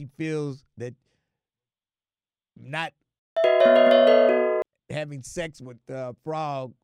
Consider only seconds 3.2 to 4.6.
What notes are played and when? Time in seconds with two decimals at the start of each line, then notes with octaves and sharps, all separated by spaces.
3.37 E5
3.44 F#4 B4 D#5
3.60 C#5 E5
3.65 B3
3.76 B4 D#5
3.86 B3 C#5 E5
4.07 A4 B4 D#5
4.29 F#4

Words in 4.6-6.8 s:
having sex with uh, Frog